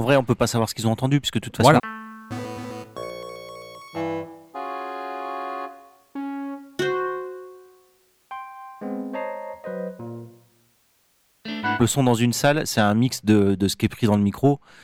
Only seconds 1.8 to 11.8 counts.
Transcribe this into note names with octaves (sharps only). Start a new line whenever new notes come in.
A3
A2 B3
A#1 C#6
G2 E3
C#4 F4 F#4 G#4
C#4
F#4 C5
G5 C6
G#3 B3 C4
C5 C#5 D#5 A5 A#5 C7
F#3 B4 C5 D#5
A#2
A3 D4
G#2 E3 A3 D4 E4 F#5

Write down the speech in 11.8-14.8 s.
le son dans une salle, c'est un mix de, de ce qui est pris dans le micro